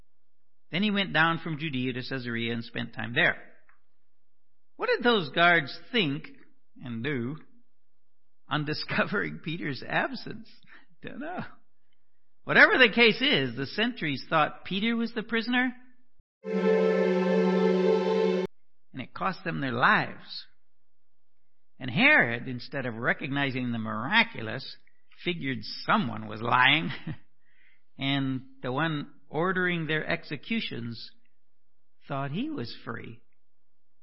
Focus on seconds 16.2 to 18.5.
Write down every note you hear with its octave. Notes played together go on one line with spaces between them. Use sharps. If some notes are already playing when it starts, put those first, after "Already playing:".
F#3 G3 A4 C5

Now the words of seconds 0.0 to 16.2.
Then he went down from Judea to Caesarea and spent time there. What did those guards think and do on discovering Peter's absence? Don't know. Whatever the case is, the sentries thought Peter was the prisoner,